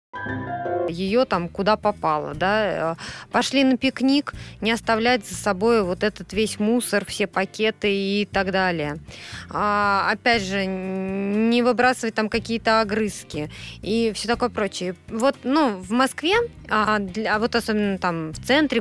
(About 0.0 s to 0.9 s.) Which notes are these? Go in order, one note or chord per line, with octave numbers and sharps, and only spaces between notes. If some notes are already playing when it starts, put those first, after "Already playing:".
B5 G6 G#6
C2 A6
F5
F4 F#4 C5 C#5 E5 F5